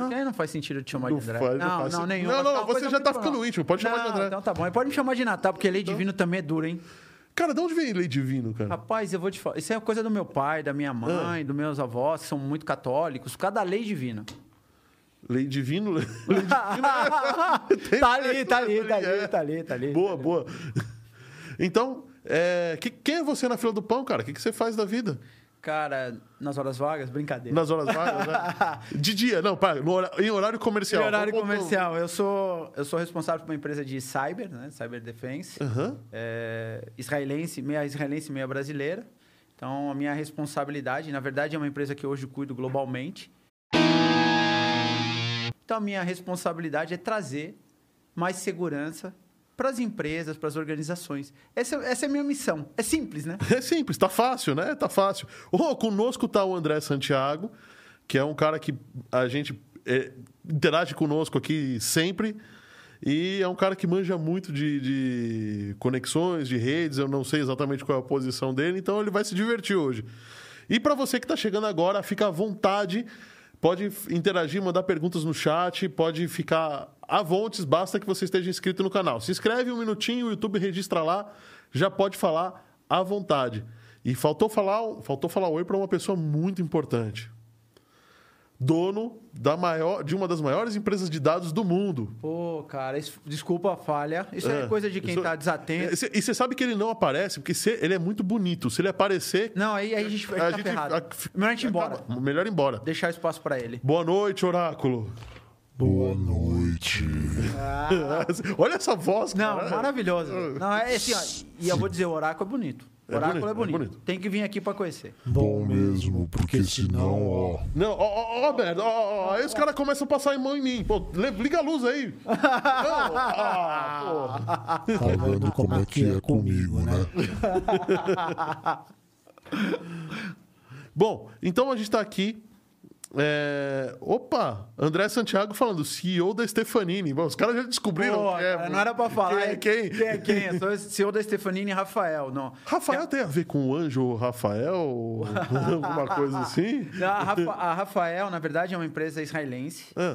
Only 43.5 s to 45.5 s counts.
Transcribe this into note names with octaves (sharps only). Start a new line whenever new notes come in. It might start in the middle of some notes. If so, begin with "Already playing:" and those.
A#2 E3 B3 D#4 G#5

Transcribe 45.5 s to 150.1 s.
Então, a minha responsabilidade é trazer mais segurança para as empresas, para as organizações. Essa, essa é a minha missão. É simples, né? É simples, tá fácil, né? Tá fácil. Oh, conosco tá o André Santiago, que é um cara que a gente é, interage conosco aqui sempre. E é um cara que manja muito de, de conexões, de redes. Eu não sei exatamente qual é a posição dele, então ele vai se divertir hoje. E para você que está chegando agora, fica à vontade. Pode interagir, mandar perguntas no chat, pode ficar à vontade, basta que você esteja inscrito no canal. Se inscreve um minutinho, o YouTube registra lá, já pode falar à vontade. E faltou falar, faltou falar oi para uma pessoa muito importante. Dono da maior, de uma das maiores empresas de dados do mundo. Pô, cara, isso- desculpa a falha. Isso é, É, coisa de quem isso- está desatento. E cê- E você sabe que ele não aparece, porque se- ele é muito bonito. Se ele aparecer. Não, aí, aí a gente, a gente tá ferrado. a- Melhor a gente ir embora. acaba- melhor ir embora. Deixar espaço para ele. Boa noite, Oráculo. Boa noite. Olha essa voz, Não, cara. maravilhoso. Não, é assim, ó, e eu vou dizer, o oráculo é bonito. O É oráculo bonito, é é bonito. bonito. Tem que vir aqui para conhecer. Bom mesmo, porque senão, ó. Não, ó, ó, ó, merda, ó, ó, ó, aí os caras começam a passar a mão em mim. Pô, liga a luz aí. Não, ah, Tá vendo como é que é comigo, né? pô. Bom, então a gente tá aqui. É, Opa, André Santiago falando, CEO da Stefanini. Bom, os caras já descobriram Pô, é, não era pra falar. Quem é quem? Quem é quem? CEO da Stefanini e Rafael. Não. Rafael tem a ver com o anjo Rafael? Alguma coisa assim? A, Rafa- a Rafael, na verdade, é uma empresa israelense, Ah.